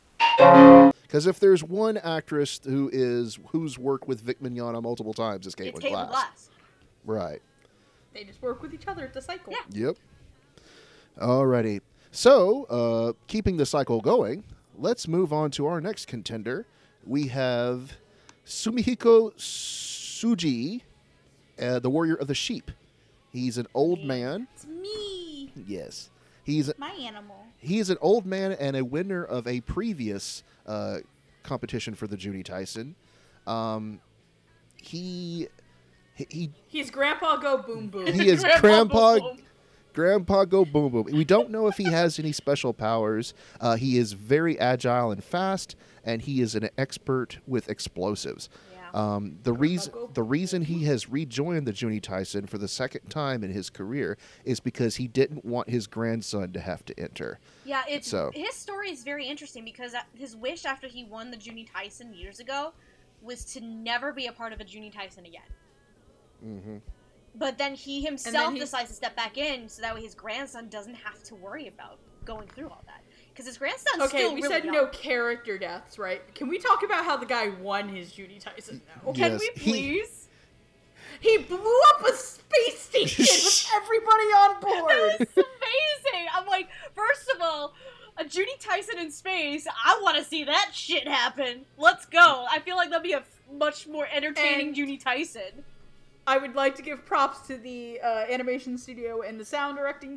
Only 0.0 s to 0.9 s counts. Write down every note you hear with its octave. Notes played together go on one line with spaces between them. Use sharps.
A#5
C#3 F3 C5
C#4